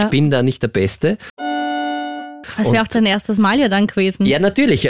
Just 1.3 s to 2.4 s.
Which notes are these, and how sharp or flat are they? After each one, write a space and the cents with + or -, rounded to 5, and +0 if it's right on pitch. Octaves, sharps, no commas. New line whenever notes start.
D4 +0 F#5 -20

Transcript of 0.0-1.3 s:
ich bin da nicht der Beste.